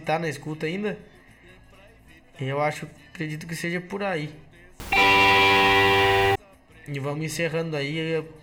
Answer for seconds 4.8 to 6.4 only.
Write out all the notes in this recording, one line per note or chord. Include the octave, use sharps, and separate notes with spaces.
G4 B4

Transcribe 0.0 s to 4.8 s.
e tá na escuta ainda. Eu acho, acredito que seja por aí.